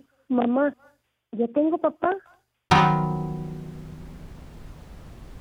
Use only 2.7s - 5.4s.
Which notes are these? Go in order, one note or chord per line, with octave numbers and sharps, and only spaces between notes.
D#3 F3 F#3 B3